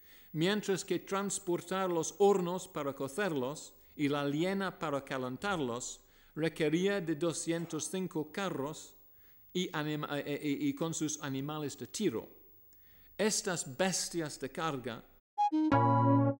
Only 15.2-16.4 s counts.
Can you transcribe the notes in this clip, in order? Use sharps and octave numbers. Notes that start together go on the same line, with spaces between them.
G#5
D#4
A#2 C#4 B5